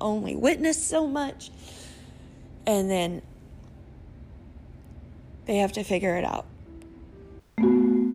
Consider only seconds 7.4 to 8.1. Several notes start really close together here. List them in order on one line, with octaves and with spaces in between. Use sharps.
A3 B3 F#4